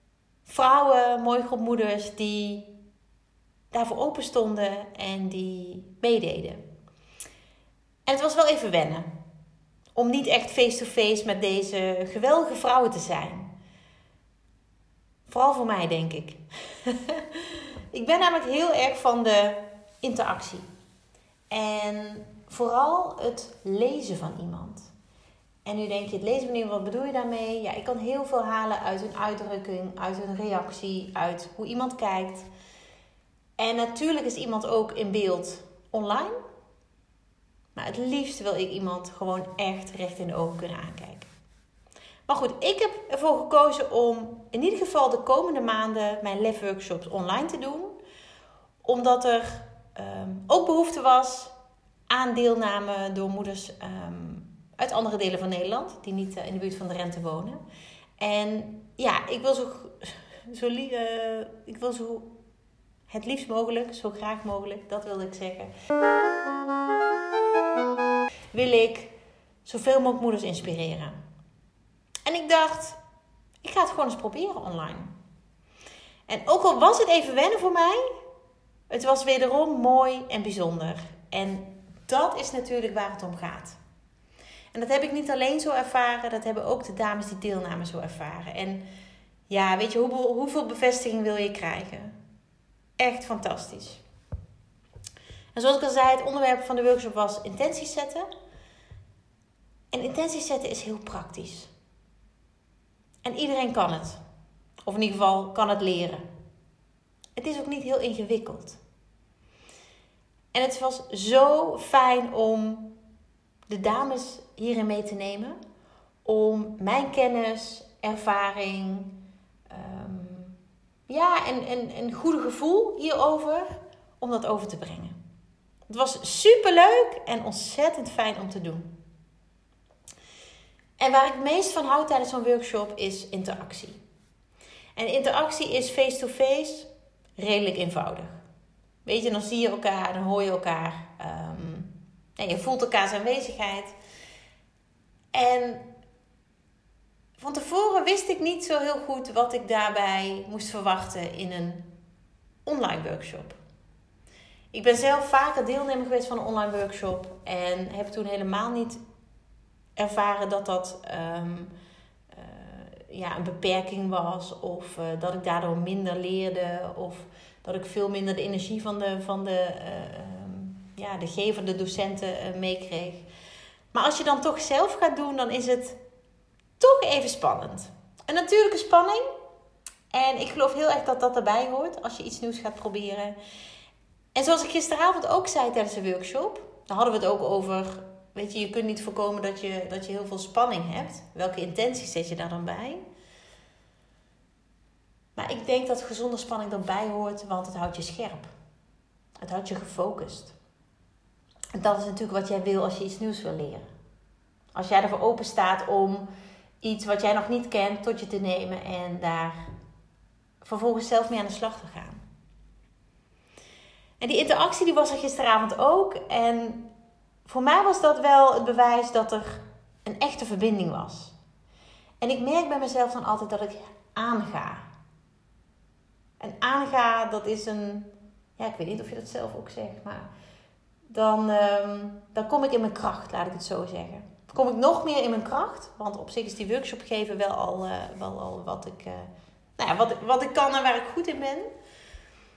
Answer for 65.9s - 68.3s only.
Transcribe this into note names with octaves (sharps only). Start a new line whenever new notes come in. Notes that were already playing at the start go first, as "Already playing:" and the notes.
Already playing: D4
G#4 A#4
F4
C#4
C#4
G#4
F5
F4
A4 G5
E4 G#5
B3 F#5
B3 G#5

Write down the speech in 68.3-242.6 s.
wil ik zoveel mogelijk moeders inspireren. En ik dacht, ik ga het gewoon eens proberen online. En ook al was het even wennen voor mij, het was wederom mooi en bijzonder. En dat is natuurlijk waar het om gaat. En dat heb ik niet alleen zo ervaren, dat hebben ook de dames die deelnamen zo ervaren. En ja, weet je, hoeveel bevestiging wil je krijgen? Echt fantastisch. En zoals ik al zei, het onderwerp van de workshop was intenties zetten. En intenties zetten is heel praktisch. En iedereen kan het. Of in ieder geval kan het leren. Het is ook niet heel ingewikkeld. En het was zo fijn om de dames hierin mee te nemen. Om mijn kennis, ervaring, um, ja, en, en een goede gevoel hierover, om dat over te brengen. Het was super leuk en ontzettend fijn om te doen. En waar ik het meest van houd tijdens zo'n workshop is interactie. En interactie is face-to-face redelijk eenvoudig. Weet je, dan zie je elkaar, dan hoor je elkaar. En je voelt elkaars aanwezigheid. En van tevoren wist ik niet zo heel goed wat ik daarbij moest verwachten in een online workshop. Ik ben zelf vaker deelnemer geweest van een online workshop en heb toen helemaal niet ervaren dat dat um, uh, ja, een beperking was of uh, dat ik daardoor minder leerde of dat ik veel minder de energie van de, van de, uh, ja, de gever, de docenten meekreeg. Maar als je dan toch zelf gaat doen, dan is het toch even spannend. Een natuurlijke spanning. En ik geloof heel erg dat dat erbij hoort als je iets nieuws gaat proberen. En zoals ik gisteravond ook zei tijdens de workshop, dan hadden we het ook over, weet je, je kunt niet voorkomen dat je, dat je heel veel spanning hebt. Welke intenties zet je daar dan bij? Maar ik denk dat gezonde spanning erbij hoort, want het houdt je scherp. Het houdt je gefocust. En dat is natuurlijk wat jij wil als je iets nieuws wil leren. Als jij ervoor open staat om iets wat jij nog niet kent tot je te nemen en daar vervolgens zelf mee aan de slag te gaan. En die interactie die was er gisteravond ook. En voor mij was dat wel het bewijs dat er een echte verbinding was. En ik merk bij mezelf dan altijd dat ik aanga. En aanga, dat is een. Ja, ik weet niet of je dat zelf ook zegt, maar. Dan, ehm, dan kom ik in mijn kracht, laat ik het zo zeggen. Dan kom ik nog meer in mijn kracht, want op zich is die workshop geven wel al, uh, wel al wat, ik, uh, nou ja, wat, wat ik kan en waar ik goed in ben.